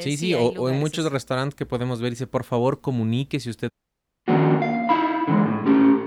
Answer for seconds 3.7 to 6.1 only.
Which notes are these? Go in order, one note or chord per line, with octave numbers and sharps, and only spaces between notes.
D#3 F3 A#3 C#4 D4 F#4
F5
D#4 E4 F5 B5
D3 E3 G#3
A2
A3 C#4 G4